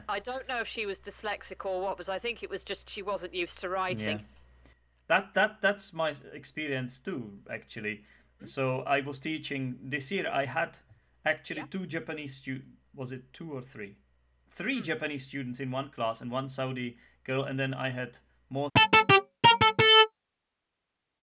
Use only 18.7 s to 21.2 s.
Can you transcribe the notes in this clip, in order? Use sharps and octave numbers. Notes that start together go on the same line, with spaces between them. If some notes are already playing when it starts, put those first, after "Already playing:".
A4
A4
G4
A#4
A4
A4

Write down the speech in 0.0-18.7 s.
I don't know if she was dyslexic or what, but I think it was just she wasn't used to writing. Yeah. That that that's my experience too, actually. So I was teaching this year. I had actually Yeah. two Japanese students. Was it two or three? Three Japanese students in one class and one Saudi girl, and then I had more